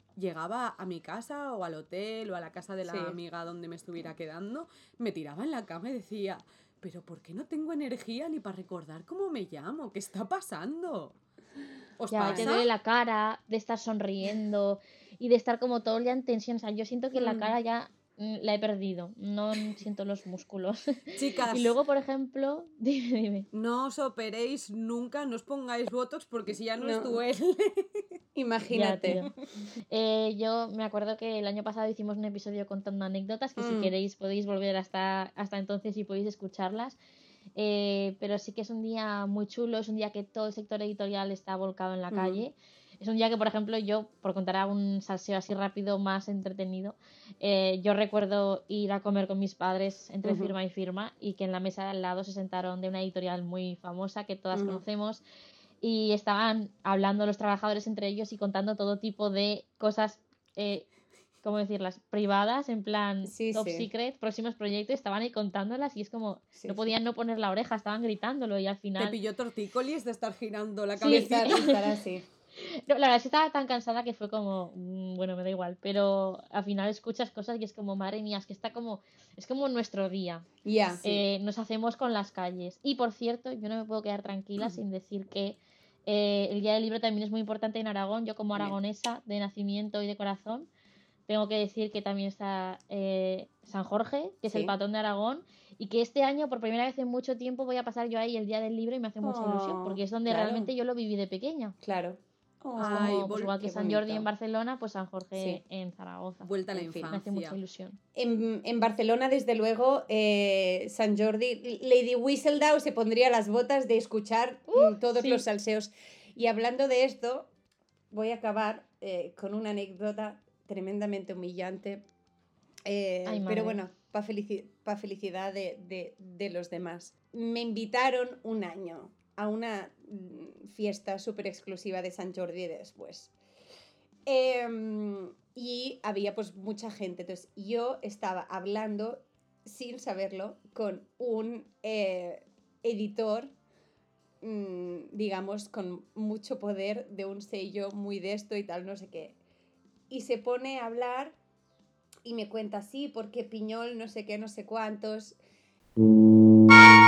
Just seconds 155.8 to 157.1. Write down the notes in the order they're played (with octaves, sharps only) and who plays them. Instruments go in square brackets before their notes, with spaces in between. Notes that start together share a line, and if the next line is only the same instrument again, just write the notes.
[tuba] A2
[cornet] A#4 [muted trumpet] C#6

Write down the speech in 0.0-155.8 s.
llegaba a mi casa o al hotel o a la casa de la amiga donde me estuviera quedando, me tiraba en la cama y decía, pero ¿por qué no tengo energía ni para recordar cómo me llamo? ¿Qué está pasando? ¿Os ya, te duele la cara de estar sonriendo y de estar como todo el día en tensión. O sea, yo siento que la mm. cara ya Mm, la he perdido, no siento los músculos. Chicas. Y luego, por ejemplo, dime, dime. No os operéis nunca, no os pongáis botox porque si ya no, es duele. Imagínate. Eh, yo me acuerdo que el año pasado hicimos un episodio contando anécdotas que si mm. queréis podéis volver hasta, hasta entonces y podéis escucharlas. Eh, pero sí que es un día muy chulo, es un día que todo el sector editorial está volcado en la calle. Es un día que, por ejemplo, yo, por contar un salseo así rápido, más entretenido, eh, yo recuerdo ir a comer con mis padres entre firma y firma y que en la mesa de al lado se sentaron de una editorial muy famosa que todas conocemos y estaban hablando los trabajadores entre ellos y contando todo tipo de cosas eh, ¿cómo decirlas? Privadas, en plan top secret, próximos proyectos, estaban ahí contándolas y es como, no podían no poner la oreja, estaban gritándolo y al final... Te pilló tortícolis de estar girando la cabeza. estar así. la verdad es que estaba tan cansada que fue como, mm, bueno, me da igual, pero al final escuchas cosas y es como, madre mía, es que está como, es como nuestro día. Ya. Eh, nos hacemos con las calles. Y por cierto, yo no me puedo quedar tranquila sin decir que eh, el Día del Libro también es muy importante en Aragón. Yo como aragonesa de nacimiento y de corazón, tengo que decir que también está eh, San Jorge, que es el patrón de Aragón, y que este año, por primera vez en mucho tiempo, voy a pasar yo ahí el Día del Libro y me hace mucha ilusión, oh, porque es donde realmente yo lo viví de pequeña. Claro. pues igual que San Jordi en Barcelona, pues San Jorge en Zaragoza. Vuelta a la infancia. Me hace mucha ilusión. En, Barcelona, desde luego, eh, San Jordi, Lady Whistledown se pondría las botas de escuchar uh, todos los salseos. Y hablando de esto, voy a acabar eh, con una anécdota tremendamente humillante. Eh, pero bueno, para felicidad de, los demás. Me invitaron un año a una mm, fiesta súper exclusiva de San Jordi después. Em, y había pues mucha gente. Entonces yo estaba hablando sin saberlo con un eh, editor, mm, digamos, con mucho poder de un sello muy de esto y tal, no sé qué. Y se pone a hablar y me cuenta así, porque Piñol, no sé qué, no sé cuántos.